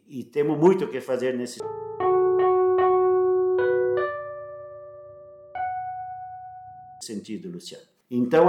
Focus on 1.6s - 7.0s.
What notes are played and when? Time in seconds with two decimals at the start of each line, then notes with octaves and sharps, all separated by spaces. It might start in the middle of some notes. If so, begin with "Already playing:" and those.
Already playing: G#4 A4
2.00 F#4
2.39 F#4
2.78 F#4
3.59 B4
3.97 D5
5.55 F#5